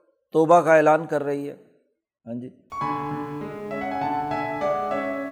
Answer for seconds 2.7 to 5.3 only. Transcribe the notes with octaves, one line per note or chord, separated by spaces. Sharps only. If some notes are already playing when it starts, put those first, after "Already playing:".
C#6
D3 G#5 B5
D3
G#3
C#4 E5
F#5
G#5
D3 F#5 A5
D3 E5 G#5
G#3 D5 F#5
C#4 C#5 E5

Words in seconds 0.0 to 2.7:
توبہ کا اعلان کر رہی ہے۔ ہاں جی۔